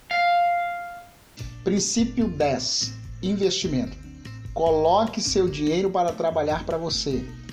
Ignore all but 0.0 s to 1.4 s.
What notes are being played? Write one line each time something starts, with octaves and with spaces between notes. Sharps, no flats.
F5